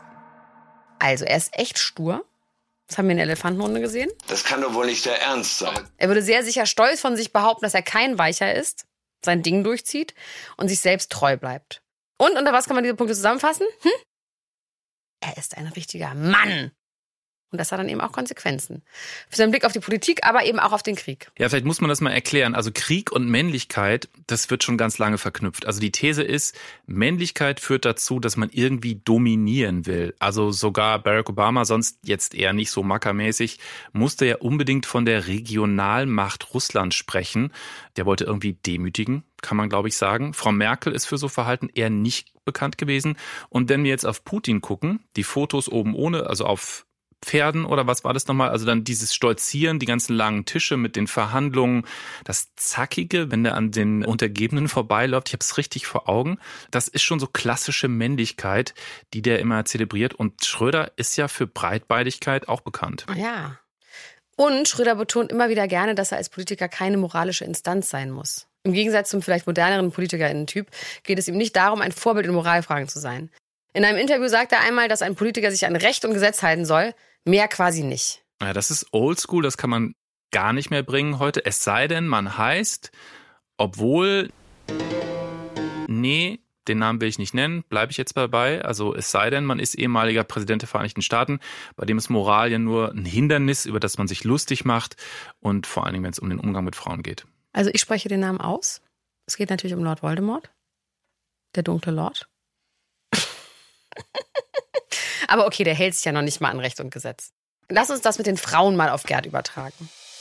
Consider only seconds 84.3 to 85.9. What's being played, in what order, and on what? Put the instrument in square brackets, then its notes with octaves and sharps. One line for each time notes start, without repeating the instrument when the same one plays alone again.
[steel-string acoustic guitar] D#3
E3
F3
E3
D#3